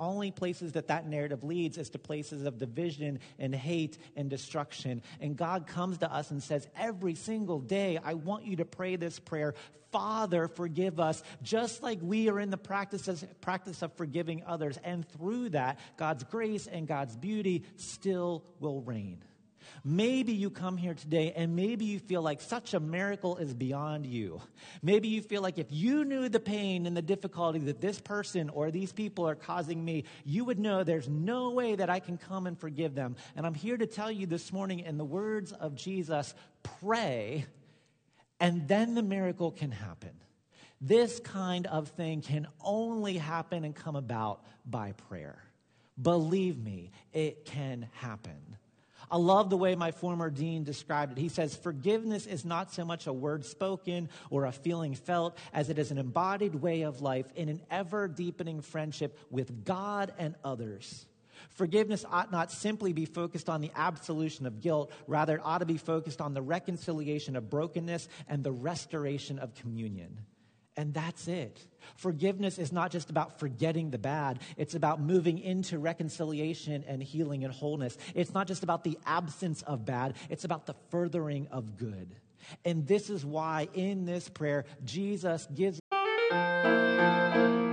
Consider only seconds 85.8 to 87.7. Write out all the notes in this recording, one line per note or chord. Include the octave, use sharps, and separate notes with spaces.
G4
A4
A#4
F3 C5
A#3 E4
F3
A#3 E4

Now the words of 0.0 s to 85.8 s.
only places that that narrative leads is to places of division and hate and destruction. And God comes to us and says, every single day, I want you to pray this prayer Father, forgive us, just like we are in the practice of, practice of forgiving others. And through that, God's grace and God's beauty still will reign. Maybe you come here today and maybe you feel like such a miracle is beyond you. Maybe you feel like if you knew the pain and the difficulty that this person or these people are causing me, you would know there's no way that I can come and forgive them. And I'm here to tell you this morning in the words of Jesus, pray and then the miracle can happen. This kind of thing can only happen and come about by prayer. Believe me, it can happen. I love the way my former dean described it. He says, Forgiveness is not so much a word spoken or a feeling felt as it is an embodied way of life in an ever deepening friendship with God and others. Forgiveness ought not simply be focused on the absolution of guilt, rather, it ought to be focused on the reconciliation of brokenness and the restoration of communion. And that's it. Forgiveness is not just about forgetting the bad. It's about moving into reconciliation and healing and wholeness. It's not just about the absence of bad. It's about the furthering of good. And this is why in this prayer, Jesus gives